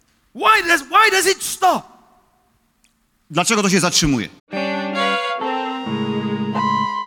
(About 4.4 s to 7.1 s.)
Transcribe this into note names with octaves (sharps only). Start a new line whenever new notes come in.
G3 C#4 D4 G5
B4 C#5 F5
C4 A4 A#4
C#2 A2 G#3
B5 C6